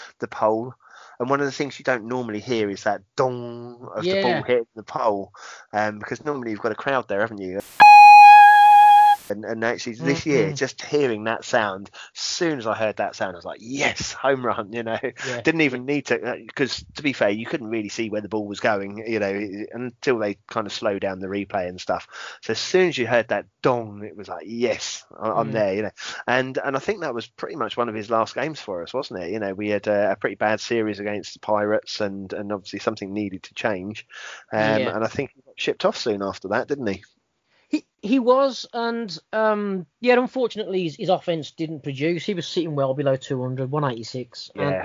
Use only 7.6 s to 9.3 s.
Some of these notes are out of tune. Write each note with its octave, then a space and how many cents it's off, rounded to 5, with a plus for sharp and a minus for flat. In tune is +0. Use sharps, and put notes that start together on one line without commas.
G#5 -5